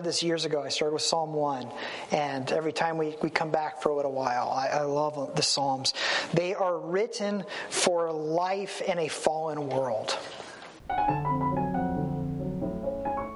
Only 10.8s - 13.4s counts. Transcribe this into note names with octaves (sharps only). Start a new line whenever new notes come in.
F#5
G#5
D3 A5
B5
F2
B5
F#3
G#5
F2 F#5
D3
F2
F#3
A2
C#4
A2 G#5
C#6